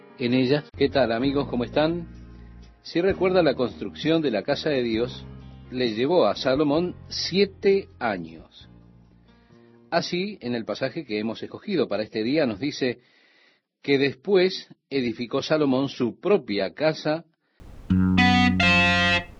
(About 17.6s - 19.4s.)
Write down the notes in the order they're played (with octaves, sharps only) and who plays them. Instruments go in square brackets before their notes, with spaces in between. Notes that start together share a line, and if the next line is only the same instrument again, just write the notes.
[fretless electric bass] F#2
[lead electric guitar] B3
C5 F5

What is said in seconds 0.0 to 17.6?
en ellas. ¿Qué tal amigos? ¿Cómo están? Si recuerda la construcción de la casa de Dios, le llevó a Salomón siete años. Así, en el pasaje que hemos escogido para este día, nos dice que después edificó Salomón su propia casa